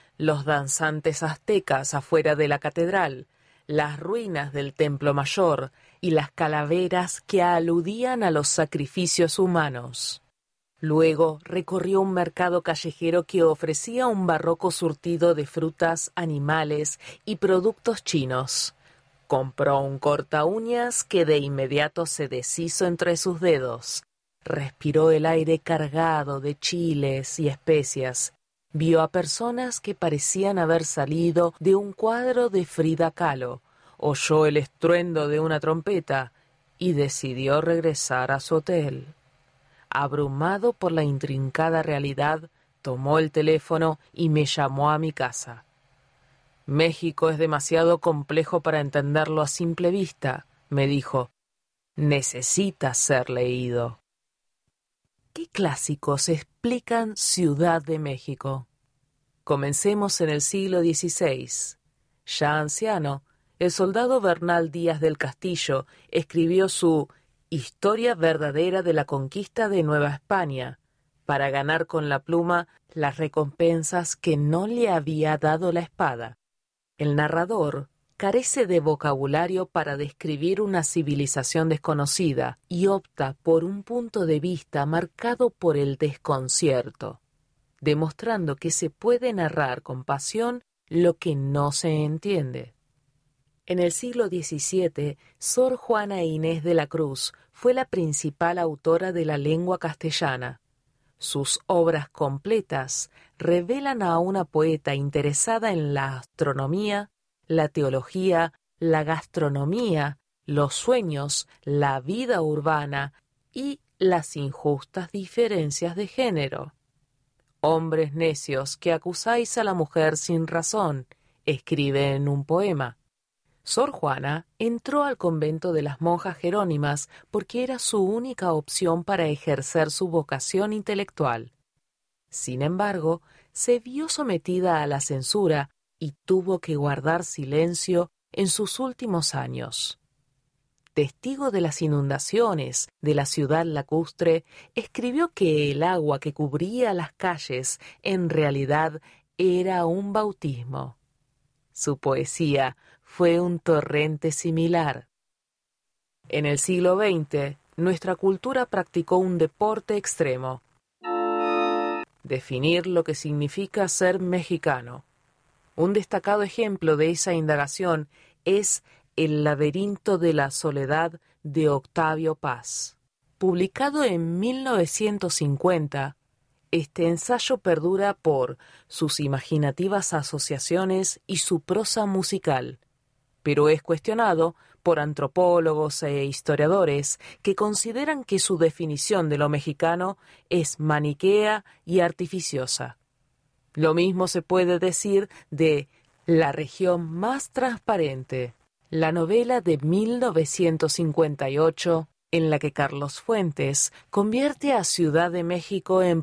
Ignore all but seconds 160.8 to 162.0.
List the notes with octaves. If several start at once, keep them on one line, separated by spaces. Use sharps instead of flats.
A3 D4 F4 A5 A#5 E6
D#6